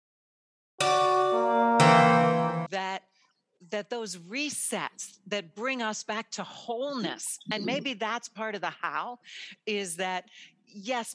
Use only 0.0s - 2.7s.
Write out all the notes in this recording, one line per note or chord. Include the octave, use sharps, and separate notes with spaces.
F#4 D5
A#3
E3 C5 G5